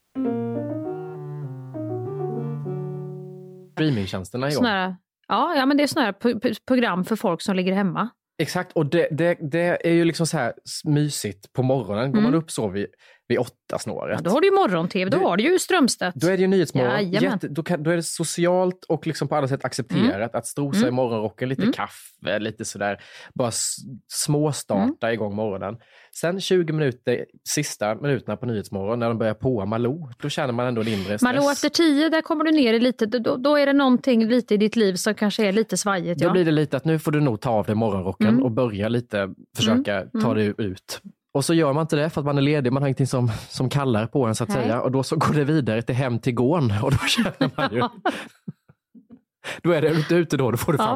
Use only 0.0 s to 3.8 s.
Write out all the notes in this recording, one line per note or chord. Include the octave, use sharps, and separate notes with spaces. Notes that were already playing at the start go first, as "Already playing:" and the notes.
C4
A#2 A#3
D4
D#4
D#3 F#4
D3
C3
A#2 D#4
F#4
D3 G4
F#4
A3
D3 A#3
D3 F#3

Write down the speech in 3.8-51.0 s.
streamingtjänsterna igång. här, ja, ja, men det är såna här pro- pro- program för folk som ligger hemma. Exakt, och det, det, det är ju liksom så här mysigt på morgonen. Går Mm. man upp så vid, vid åtta snåret. Ja, då har du ju morgon-tv, då Du- har du ju Strömstedt. Då är det ju Nyhetsmorgon. Jätte, då, kan, då är det socialt och liksom på alla sätt accepterat att strosa Mm. i morgonrocken, lite Mm. kaffe, lite sådär. Bara småstarta Mm. igång morgonen. Sen 20 minuter, sista minuterna på Nyhetsmorgon, när de börjar påa Malou, då känner man ändå en inre stress. Malou, efter tio, där kommer du ner i lite, då, då är det någonting lite i ditt liv som kanske är lite svajigt. Då Ja. blir det lite att nu får du nog ta av dig morgonrocken Mm. och börja lite försöka Mm. ta Mm. dig ut. Och så gör man inte det för att man är ledig, man har ingenting som, som kallar på en så att Nej. säga. Och då så går det vidare till hem till gården och då känner man ju... Då är det inte ute då, då får du fan Ja.